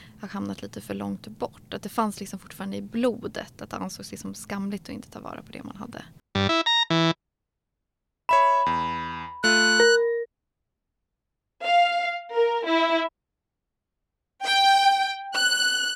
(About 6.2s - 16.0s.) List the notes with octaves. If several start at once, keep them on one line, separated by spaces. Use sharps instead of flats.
G2
E4
A#5
E3
C#5 E5 B5 E7
E2
A3 F4 F#6
A#4 A#6
F5
A#4
E4
G5
F#6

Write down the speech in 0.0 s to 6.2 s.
har hamnat lite för långt bort. Att det fanns liksom fortfarande i blodet. Att det ansågs liksom skamligt att inte ta vara på det man hade.